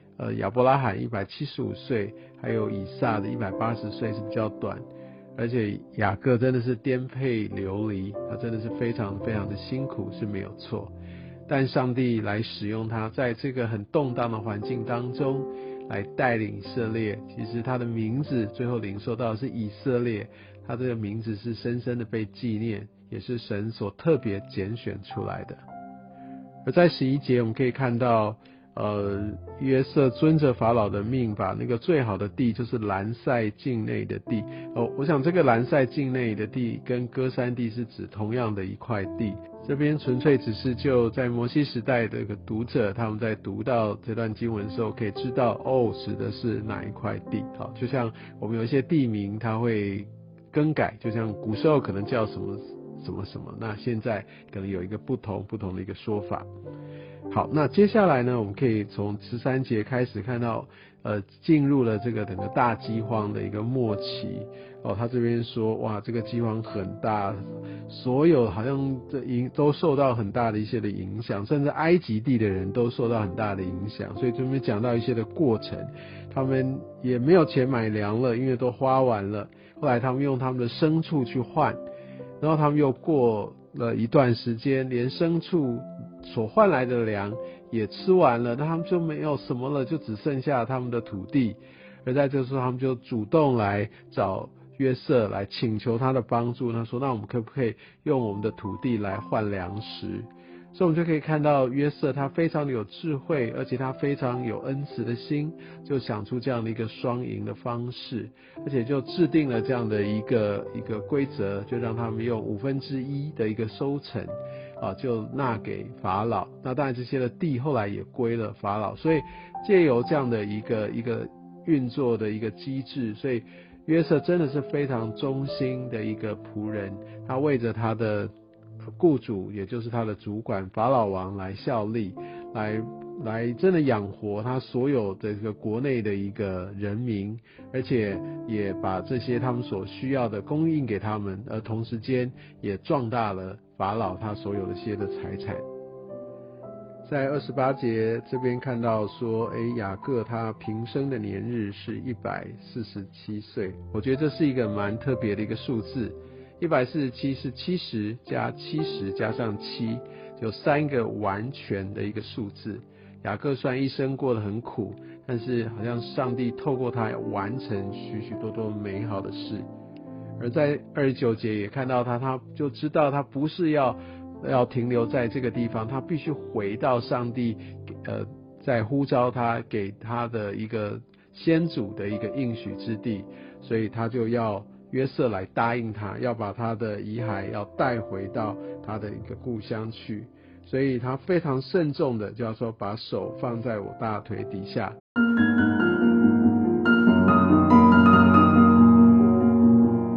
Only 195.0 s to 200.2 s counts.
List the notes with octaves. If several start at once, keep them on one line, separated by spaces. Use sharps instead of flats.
A#3 F6
G#2 G#6
G#2 F#6
F3 F6
A#3
G#2
G#2
F3
A#3 F6
F#2
F#2 D#6
D#3
A#3 B5
F#2 F6
D#6
F#2 F6
D#3 D#6
A#3
A#2
A#2
F#3
A#3
A#2
A#2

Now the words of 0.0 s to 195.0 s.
呃，亚伯拉罕一百七十五岁，还有以撒的一百八十岁是比较短，而且雅各真的是颠沛流离，他真的是非常非常的辛苦是没有错。但上帝来使用他，在这个很动荡的环境当中，来带领以色列。其实他的名字最后领受到的是以色列，他这个名字是深深的被纪念，也是神所特别拣选出来的。而在十一节，我们可以看到。呃，约瑟遵着法老的命，把那个最好的地，就是兰塞境内的地。哦，我想这个兰塞境内的地跟歌山地是指同样的一块地。这边纯粹只是就在摩西时代的一个读者，他们在读到这段经文的时候，可以知道哦，指的是哪一块地。好，就像我们有一些地名，它会更改，就像古时候可能叫什么什么什么，那现在可能有一个不同不同的一个说法。好，那接下来呢，我们可以从十三节开始看到，呃。进入了这个整个大饥荒的一个末期。哦，他这边说，哇，这个饥荒很大，所有好像这影都受到很大的一些的影响，甚至埃及地的人都受到很大的影响。所以这边讲到一些的过程，他们也没有钱买粮了，因为都花完了。后来他们用他们的牲畜去换，然后他们又过了一段时间，连牲畜所换来的粮也吃完了，那他们就没有什么了，就只剩下他们的土地。而在这时候，他们就主动来找。约瑟来请求他的帮助，他说：“那我们可不可以用我们的土地来换粮食？”所以，我们就可以看到约瑟他非常的有智慧，而且他非常有恩慈的心，就想出这样的一个双赢的方式，而且就制定了这样的一个一个规则，就让他们用五分之一的一个收成啊，就纳给法老。那当然，这些的地后来也归了法老。所以，借由这样的一个一个运作的一个机制，所以。约瑟真的是非常忠心的一个仆人，他为着他的雇主，也就是他的主管法老王来效力，来来真的养活他所有的这个国内的一个人民，而且也把这些他们所需要的供应给他们，而同时间也壮大了法老他所有的些的财产。在二十八节这边看到说，哎，雅各他平生的年日是一百四十七岁，我觉得这是一个蛮特别的一个数字。一百四十七是七十加七十加上七，有三个完全的一个数字。雅各虽然一生过得很苦，但是好像上帝透过他完成许许多多美好的事。而在二十九节也看到他，他就知道他不是要。要停留在这个地方，他必须回到上帝，呃，在呼召他给他的一个先祖的一个应许之地，所以他就要约瑟来答应他，要把他的遗骸要带回到他的一个故乡去。所以他非常慎重的，就要说把手放在我大腿底下。